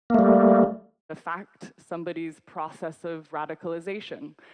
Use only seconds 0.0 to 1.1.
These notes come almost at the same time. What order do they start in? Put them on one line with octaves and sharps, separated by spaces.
A#3 A3 G3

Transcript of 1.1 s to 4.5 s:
affect somebody's process of radicalization.